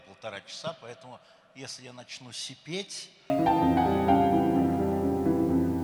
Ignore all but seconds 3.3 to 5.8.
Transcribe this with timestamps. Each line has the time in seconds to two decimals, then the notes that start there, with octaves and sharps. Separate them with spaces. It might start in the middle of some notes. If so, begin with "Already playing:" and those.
Already playing: C#3 D#5 F5
3.39 E3
3.46 G5 A5
3.61 F2
3.77 F#5 G#5
3.85 G3
4.08 C#3 F5 G5
4.32 E3
4.56 F2
4.79 G3
5.03 C#3
5.26 E3
5.49 F2